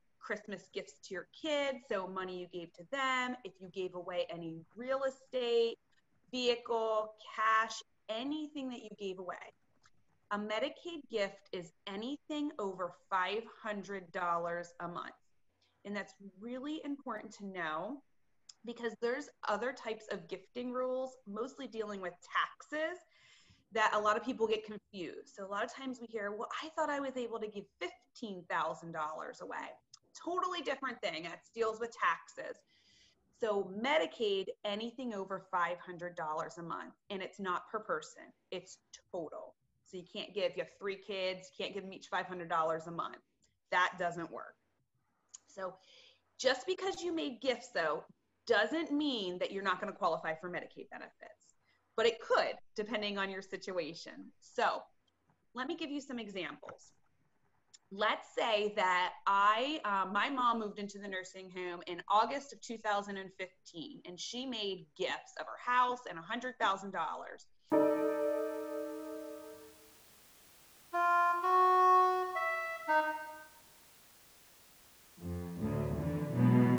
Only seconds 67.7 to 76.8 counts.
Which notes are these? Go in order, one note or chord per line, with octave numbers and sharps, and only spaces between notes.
D#4 A4 D5
F4
F#4
E5
D#4
F2
D2 A2
F2 D3 E3
B2 E3 F#3 G#3 B3